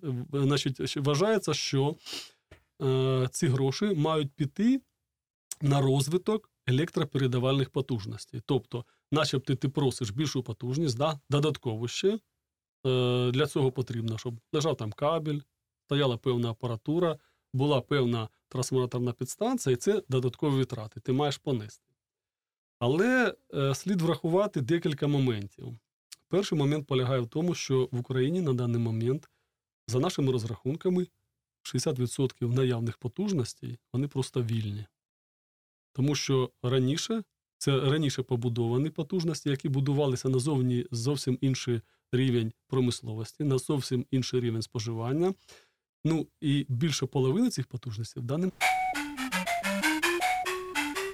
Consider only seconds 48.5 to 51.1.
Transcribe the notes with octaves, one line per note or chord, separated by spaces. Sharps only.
F#5
D4
C4
F#3
F5
G3
D#4
F4
F#5
F#4
D4
G4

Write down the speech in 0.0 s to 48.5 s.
значить, вважається, що е, ці гроші мають піти на розвиток електропередавальних потужностей. Тобто, начебто ти просиш більшу потужність, да, додатково ще. Е, для цього потрібно, щоб лежав там кабель, стояла певна апаратура, була певна трансформаторна підстанція, і це додаткові витрати. Ти маєш понести. Але е, слід врахувати декілька моментів. Перший момент полягає в тому, що в Україні на даний момент, за нашими розрахунками, 60% наявних потужностей вони просто вільні. Тому що раніше це раніше побудовані потужності, які будувалися на зовні зовсім інший рівень промисловості, на зовсім інший рівень споживання. Ну і більше половини цих потужностей в даний